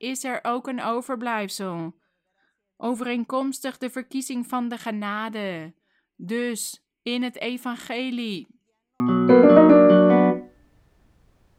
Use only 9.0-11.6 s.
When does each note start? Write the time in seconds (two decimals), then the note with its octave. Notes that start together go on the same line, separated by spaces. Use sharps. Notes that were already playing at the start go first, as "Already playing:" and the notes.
Already playing: B2
9.09 F#3
9.29 A#3 B3
9.43 D4
9.49 F#3
9.56 D#4
9.69 A#3 D4
9.90 F#3
10.10 B3